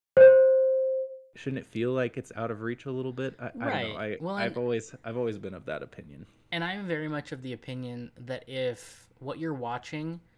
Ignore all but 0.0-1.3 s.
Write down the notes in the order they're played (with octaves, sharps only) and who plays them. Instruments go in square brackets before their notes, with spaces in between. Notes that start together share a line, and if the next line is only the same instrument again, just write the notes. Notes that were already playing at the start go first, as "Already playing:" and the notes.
[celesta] C5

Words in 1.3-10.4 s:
Shouldn't it feel like it's out of reach a little bit? I, I don't know. Right. I, Well, I've and- always I've always been of that opinion. And I'm very much of the opinion that if what you're watching